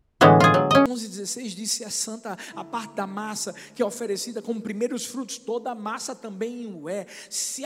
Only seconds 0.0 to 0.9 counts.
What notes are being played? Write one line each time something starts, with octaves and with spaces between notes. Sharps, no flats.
A2 D3 E3 G#3 B3 F#4
F4 G#4
F#3
C#4 D#5